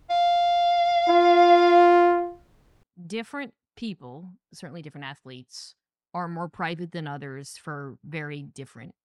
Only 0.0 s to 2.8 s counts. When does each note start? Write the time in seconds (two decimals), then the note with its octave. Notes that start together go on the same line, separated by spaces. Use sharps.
0.10 F5
1.10 F4